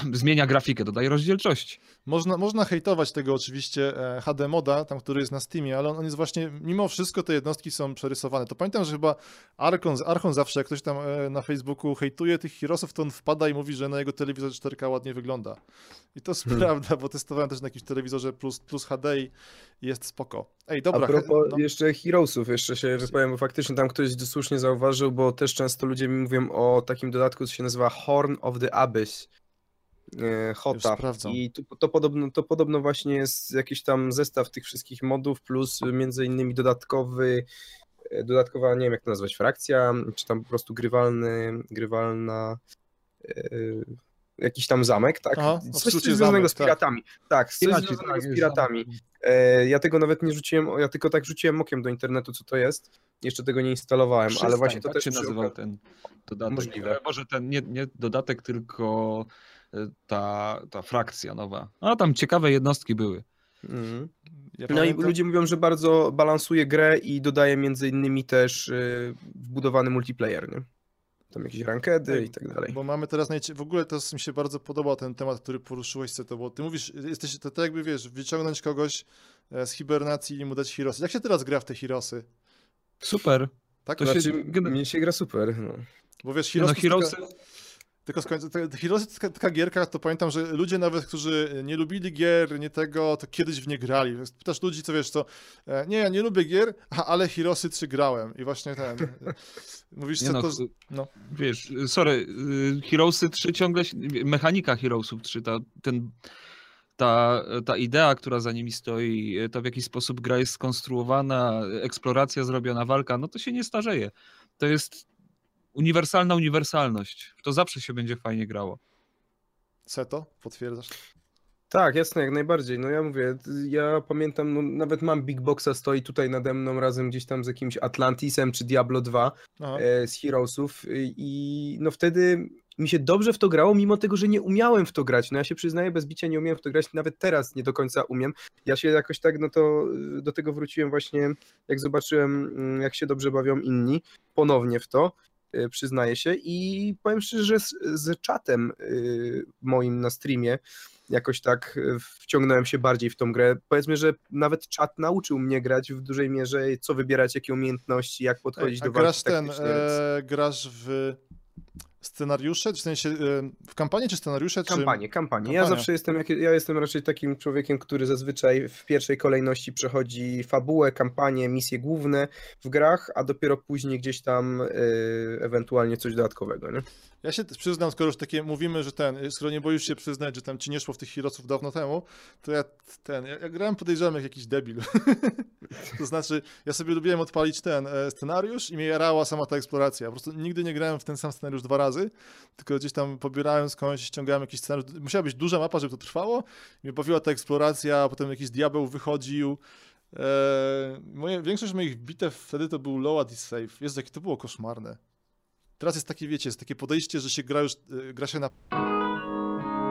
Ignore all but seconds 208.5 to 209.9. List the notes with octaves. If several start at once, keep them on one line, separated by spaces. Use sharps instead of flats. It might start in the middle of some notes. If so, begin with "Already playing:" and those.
D#3 G#3 B3 F#4
G#4
B4
C#5
C#3 G#3 D#4